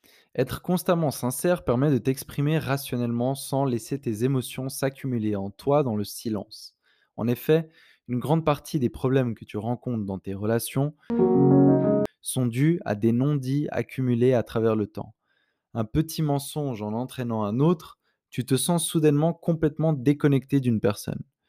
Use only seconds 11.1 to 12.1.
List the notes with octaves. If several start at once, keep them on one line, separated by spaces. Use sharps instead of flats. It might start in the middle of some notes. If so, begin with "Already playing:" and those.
Already playing: A#3 A#4
F#3
C#3
C#4
D#4
G#3